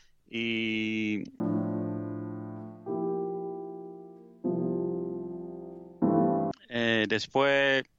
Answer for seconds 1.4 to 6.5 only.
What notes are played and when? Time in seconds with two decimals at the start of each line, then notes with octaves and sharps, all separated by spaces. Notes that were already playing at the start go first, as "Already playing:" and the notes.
Already playing: A2 F3 A3 D4
2.86 F3 A#3 E4 G4
4.44 C2 C3 F3
6.02 G2 E3 A3 C4 E4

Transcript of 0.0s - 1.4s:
Y